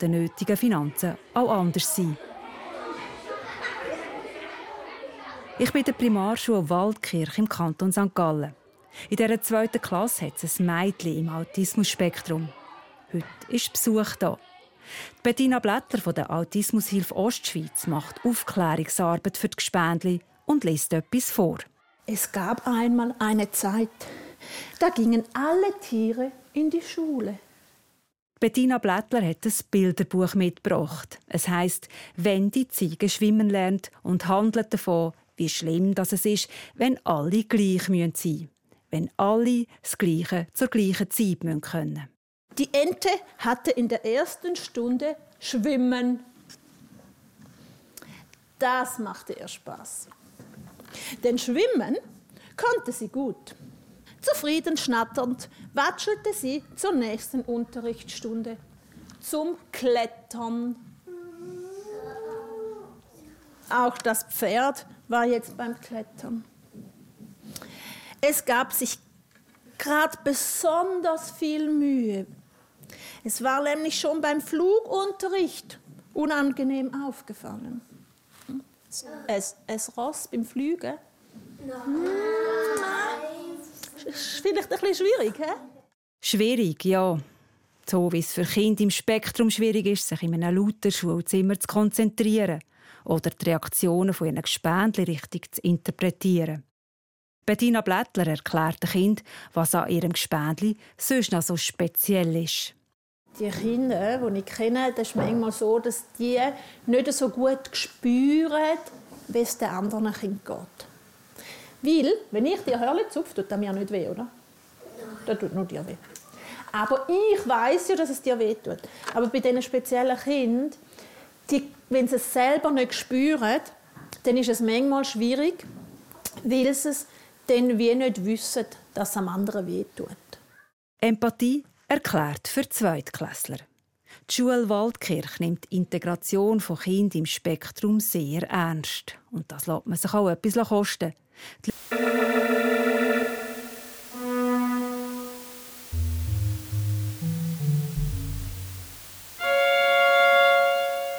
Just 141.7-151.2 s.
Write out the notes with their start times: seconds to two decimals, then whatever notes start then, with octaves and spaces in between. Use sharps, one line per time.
141.92 A#3 B3 A4 A#4 D5 E5
144.15 B3
145.92 E2
146.27 G#2
146.72 G#2
147.21 E3
147.59 D3
147.96 E1
148.12 F#2
149.39 C#5 F5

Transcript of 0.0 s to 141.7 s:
den nötigen Finanzen auch anders sein. Ich bin in der Primarschule Waldkirch im Kanton St. Gallen. In dieser zweiten Klasse hat es ein Mädchen im Autismus-Spektrum. Heute ist Besuch da. Die Bettina Blätter von der Autismushilfe Ostschweiz macht Aufklärungsarbeit für die Gespendli und liest etwas vor. Es gab einmal eine Zeit, da gingen alle Tiere in die Schule. Bettina Blättler hat ein Bilderbuch mitgebracht. Es heißt, wenn die Ziege schwimmen lernt und handelt davon, wie schlimm das es ist, wenn alle gleich sein müssen. Wenn alle das Gleiche zur gleichen Zeit müssen können. Die Ente hatte in der ersten Stunde Schwimmen. Das machte ihr Spaß. Denn Schwimmen konnte sie gut. Zufrieden schnatternd watschelte sie zur nächsten Unterrichtsstunde zum Klettern. Auch das Pferd war jetzt beim Klettern. Es gab sich gerade besonders viel Mühe. Es war nämlich schon beim Flugunterricht unangenehm aufgefallen. Es, es Ross beim Flügen? Nein. Ist vielleicht ein bisschen schwierig, hä? Schwierig, ja. So wie es für Kinder im Spektrum schwierig ist, sich in einem lauten Schulzimmer zu konzentrieren oder die Reaktionen von ihren Gespendli richtig zu interpretieren. Bettina Blättler erklärt dem Kind, was an ihrem Gespendli sonst noch so speziell ist. Die Kinder, die ich kenne, das ist manchmal so, dass die nicht so gut spüren, wie es den anderen Kind geht. Weil, wenn ich dir Hörle zupfe, tut das mir nicht weh, oder? Das tut nur dir weh. Aber ich weiß ja, dass es dir weh tut. Aber bei diesen speziellen Kindern, die, wenn sie es selber nicht spüren, dann ist es manchmal schwierig, weil sie es dann wie nicht wissen, dass es am anderen weh tut. Empathie erklärt für Zweitklässler. Die Schule Waldkirch nimmt die Integration von Kindern im Spektrum sehr ernst. Und das lässt man sich auch etwas kosten. Die